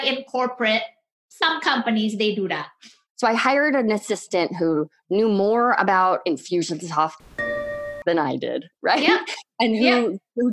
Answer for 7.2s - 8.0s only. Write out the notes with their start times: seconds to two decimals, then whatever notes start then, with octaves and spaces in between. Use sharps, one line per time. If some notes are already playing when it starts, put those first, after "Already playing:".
7.39 D5 A#6